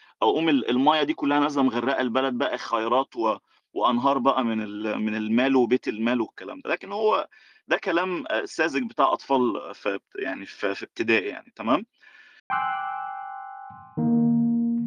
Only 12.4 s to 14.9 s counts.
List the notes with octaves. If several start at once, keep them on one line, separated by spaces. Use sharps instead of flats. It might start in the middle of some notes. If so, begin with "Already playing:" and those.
G5 G#5 C6 D6 E6 F#6
D#3 A#3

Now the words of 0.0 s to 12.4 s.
أقوم ال- المايه دي كلها نازلة مغرقه البلد بقى خيرات و... وأنهار بقى من. من المال وبيت المال والكلام ده. لكن هو ده كلام ساذج بتاع أطفال في يعني في ابتدائي يعني تمام؟